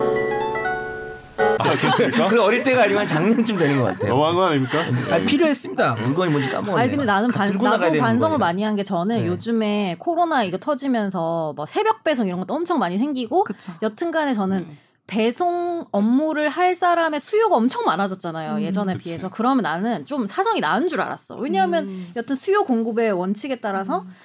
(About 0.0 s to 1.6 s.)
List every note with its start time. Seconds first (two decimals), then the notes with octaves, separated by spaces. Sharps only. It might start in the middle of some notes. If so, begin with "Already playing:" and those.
Already playing: C#2 B2 A3
0.16 B5
0.31 G#5
0.41 A5
0.55 E5
0.65 F#5
1.39 A2 E3 G#3 F#5